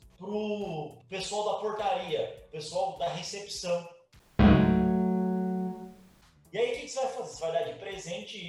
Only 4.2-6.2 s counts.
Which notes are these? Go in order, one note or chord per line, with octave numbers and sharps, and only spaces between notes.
C#2 G#2 F#3 A3